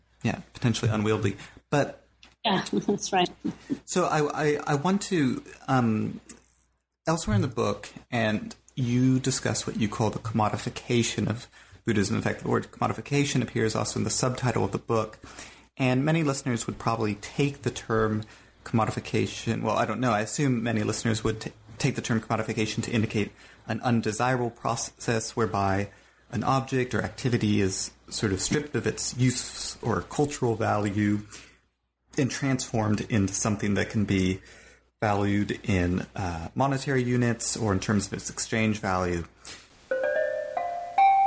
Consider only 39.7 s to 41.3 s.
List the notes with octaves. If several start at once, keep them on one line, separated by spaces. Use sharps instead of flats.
C5
D5
D#5
F5
G5